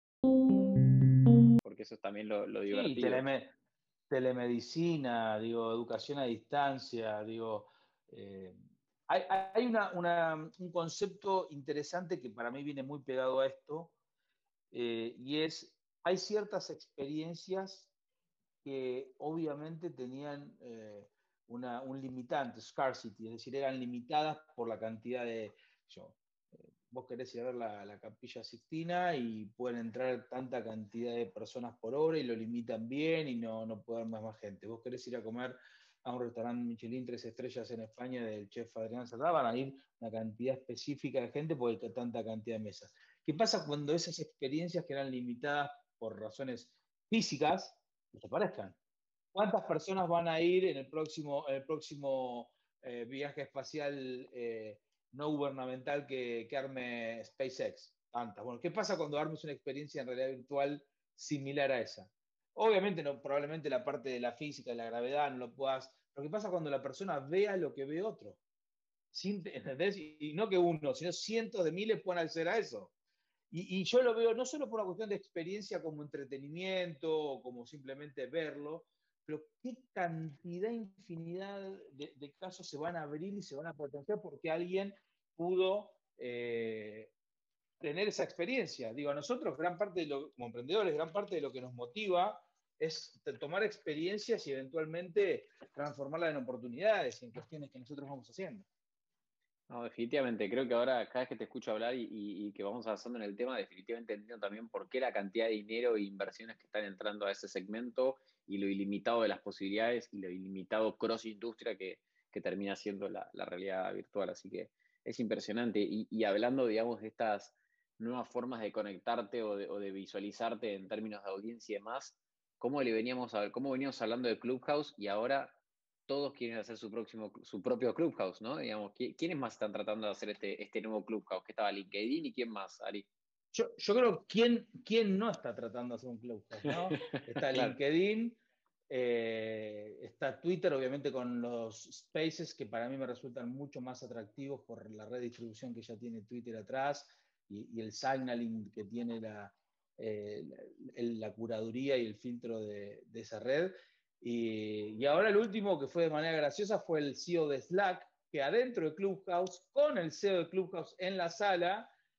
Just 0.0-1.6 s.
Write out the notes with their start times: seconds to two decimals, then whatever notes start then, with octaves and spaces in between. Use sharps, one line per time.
0.24 C4
0.49 G3
0.76 C3
1.02 C3
1.26 A#3